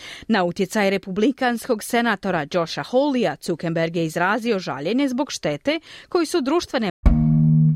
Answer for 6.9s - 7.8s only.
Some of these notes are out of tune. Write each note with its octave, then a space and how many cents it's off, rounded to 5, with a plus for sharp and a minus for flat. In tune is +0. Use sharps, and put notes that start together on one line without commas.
D#3 +0 A#3 +0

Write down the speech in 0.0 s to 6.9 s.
Na utjecaj republikanskog senatora Josha Hollija Zuckerberg je izrazio žaljenje zbog štete koji su društvene